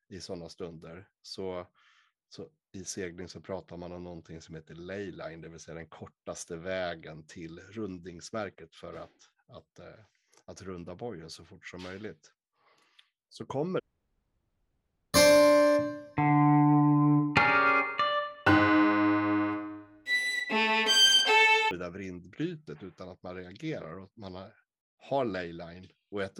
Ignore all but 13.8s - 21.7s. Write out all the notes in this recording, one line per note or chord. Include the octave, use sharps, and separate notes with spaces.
D4 C5 D5
D3
C#4 G4 G#4 A#4 D5
D5
G#2 F#6
B6
A3
G6
A4